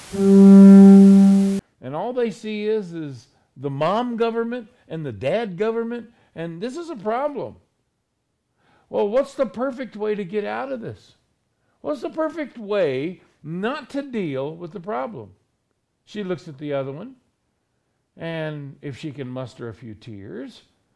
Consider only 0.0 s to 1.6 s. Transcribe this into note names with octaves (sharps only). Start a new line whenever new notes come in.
G3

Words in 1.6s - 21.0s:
and all they see is is the mom government and the dad government, and this is a problem. Well, what's the perfect way to get out of this? What's the perfect way not to deal with the problem? She looks at the other one, and if she can muster a few tears,